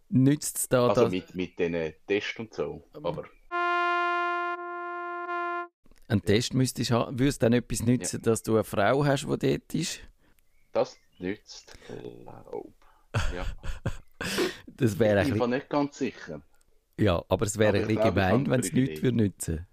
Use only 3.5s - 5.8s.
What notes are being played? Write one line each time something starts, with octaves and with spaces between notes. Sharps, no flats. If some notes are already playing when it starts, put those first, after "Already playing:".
Already playing: F4
F4
F4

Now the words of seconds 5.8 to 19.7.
Ein Test müsstest du haben. Würde es dann etwas nützen, ja. dass du eine Frau hast, die dort ist? Das nützt, glaube Ja. das wäre ich bin nicht ganz sicher. Ja, aber es wäre ein bisschen gemein, wenn es nichts würde nützen.